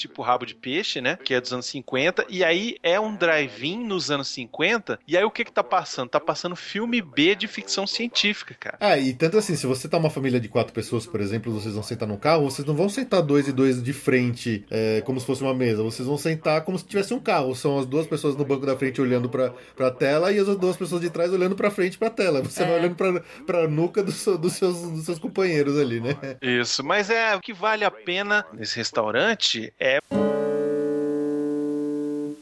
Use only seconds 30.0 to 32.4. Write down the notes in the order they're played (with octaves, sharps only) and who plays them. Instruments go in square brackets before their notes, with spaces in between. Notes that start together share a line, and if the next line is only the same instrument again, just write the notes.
[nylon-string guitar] D3 G#3 C#4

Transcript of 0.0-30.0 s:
tipo rabo de peixe, né, que é dos anos 50, e aí é um drive-in nos anos 50, e aí o que que tá passando? Tá passando filme B de ficção científica, cara. Ah, e tanto assim, se você tá uma família de quatro pessoas, por exemplo, vocês vão sentar no carro, vocês não vão sentar dois e dois de frente, é, como se fosse uma mesa. Vocês vão sentar como se tivesse um carro. São as duas pessoas no banco da frente olhando olhando pra, pra tela e as duas pessoas de trás olhando pra frente pra tela. Você vai olhando pra, pra nuca dos, seus, dos seus companheiros ali, né? Isso, mas é o que vale a pena nesse restaurante é